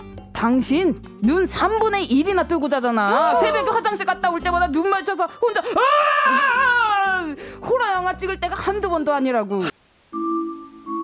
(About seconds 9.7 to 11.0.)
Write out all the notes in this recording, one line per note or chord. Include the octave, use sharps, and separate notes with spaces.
A3 C#4 E4 D6
A3 C#4 E4 C#6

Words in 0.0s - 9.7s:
당신 눈 3분의 1이나 뜨고 자잖아. 어. 새벽에 화장실 갔다 올 때마다 눈 맞춰서 혼자 아! 호러 영화 찍을 때가 한두 번도 아니라고.